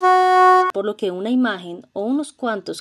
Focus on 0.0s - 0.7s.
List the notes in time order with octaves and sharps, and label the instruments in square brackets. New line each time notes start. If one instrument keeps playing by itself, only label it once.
[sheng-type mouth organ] F#4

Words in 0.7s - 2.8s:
por lo que una imagen o unos cuantos